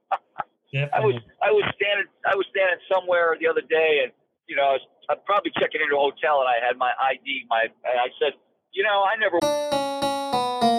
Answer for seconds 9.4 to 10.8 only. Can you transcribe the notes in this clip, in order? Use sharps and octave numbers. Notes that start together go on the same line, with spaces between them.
D4
C#4
C#4
B3
A#3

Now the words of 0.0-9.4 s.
I was I was standing I was standing somewhere the other day, and you know I was, I was probably checking into a hotel, and I had my ID. My and I said, you know, I never